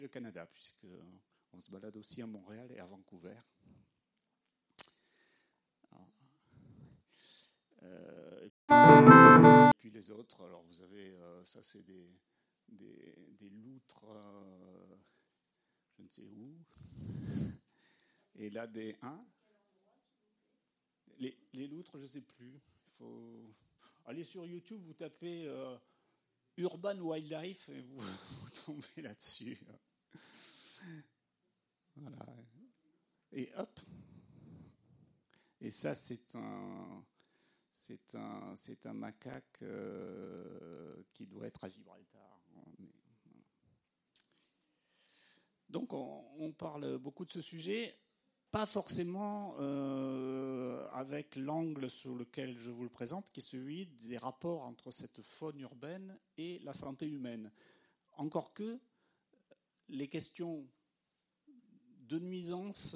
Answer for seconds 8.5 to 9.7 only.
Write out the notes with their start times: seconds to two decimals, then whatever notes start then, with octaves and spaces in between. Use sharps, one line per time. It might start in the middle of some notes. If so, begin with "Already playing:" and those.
8.70 B2 D4
8.84 E3
8.88 B2 D3
9.06 C3 E3 A4 C5
9.25 B2 D3
9.36 E3
9.43 B2 D3 D4